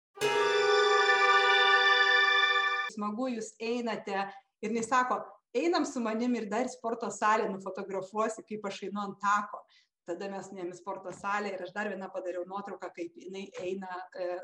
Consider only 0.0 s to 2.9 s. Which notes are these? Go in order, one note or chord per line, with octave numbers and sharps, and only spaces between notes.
G4 G#4 A#4 B4 E5 D6 A6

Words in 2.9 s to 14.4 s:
smagu jūs einate. Ir jis sako, einam su manim ir dar sporto salę nufotografuosi, kaip aš einu ant tako. Tada mes nuėjome sporto salę ir aš dar vieną padariau nuotrauką, kaip jinai eina e,